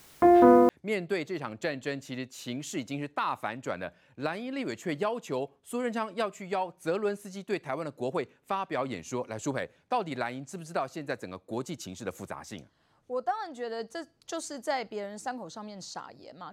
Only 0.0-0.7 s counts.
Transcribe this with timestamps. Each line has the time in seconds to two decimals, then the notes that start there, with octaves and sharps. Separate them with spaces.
0.22 F4
0.42 B3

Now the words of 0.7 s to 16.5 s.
面对这场战争，其实情势已经是大反转了。蓝营立委却要求苏贞昌要去邀泽伦斯基对台湾的国会发表演说。来，舒培，到底蓝营知不知道现在整个国际情势的复杂性？我当然觉得这就是在别人伤口上面撒盐嘛。